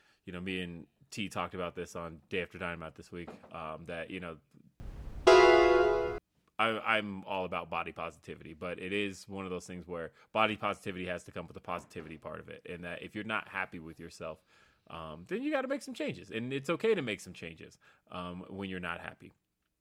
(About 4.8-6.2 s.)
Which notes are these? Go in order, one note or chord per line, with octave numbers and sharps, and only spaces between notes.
F4 F#4 G#4 B4 E5 F5